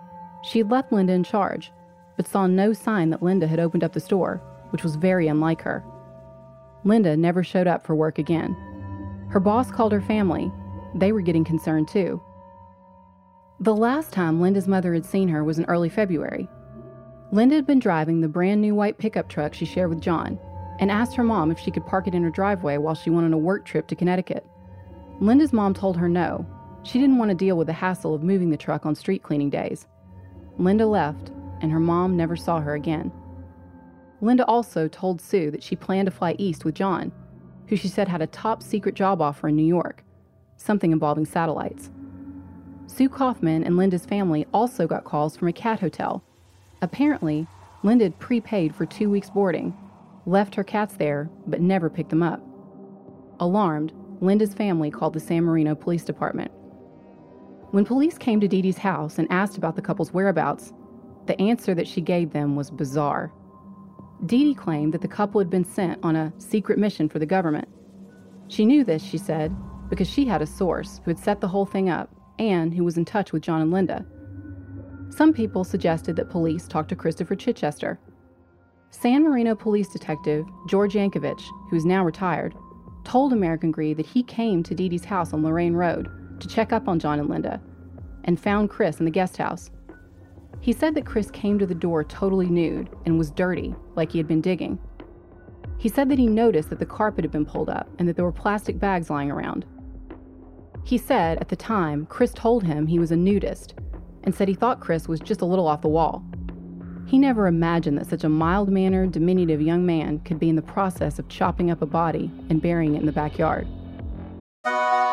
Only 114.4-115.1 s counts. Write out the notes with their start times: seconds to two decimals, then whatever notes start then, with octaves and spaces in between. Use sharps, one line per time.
114.65 B3 F#4 D#5 F#5
114.92 F#5